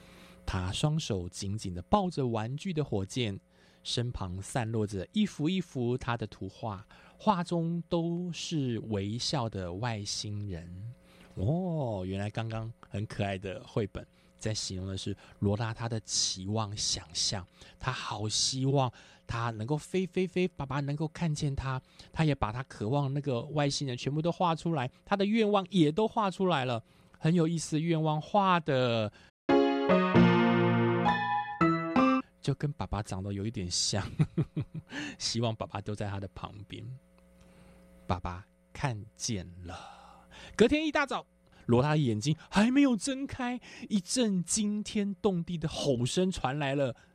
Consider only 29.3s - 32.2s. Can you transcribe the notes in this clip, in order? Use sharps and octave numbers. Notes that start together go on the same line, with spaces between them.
C#4 F4 G#4
F#3 C#5 D#5
A#2 F3
G#5 B5 A6
E3 E6 B6
C4 D6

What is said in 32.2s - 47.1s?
就跟爸爸长得有一点像，希望爸爸都在他的旁边。爸爸看见了，隔天一大早，罗拉的眼睛还没有睁开，一阵惊天动地的吼声传来了。